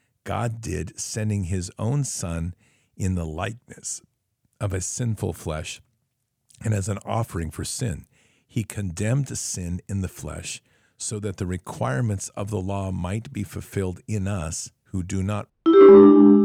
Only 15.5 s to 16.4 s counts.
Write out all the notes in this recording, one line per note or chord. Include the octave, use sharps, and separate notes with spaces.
E4
G4
D4
G#3